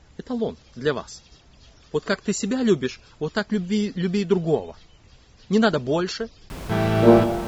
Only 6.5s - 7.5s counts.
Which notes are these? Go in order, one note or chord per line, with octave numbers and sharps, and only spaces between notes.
A2 E3 G3
A#2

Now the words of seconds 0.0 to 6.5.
эталон для вас. Вот как ты себя любишь, вот так люби, люби и другого. Не надо больше,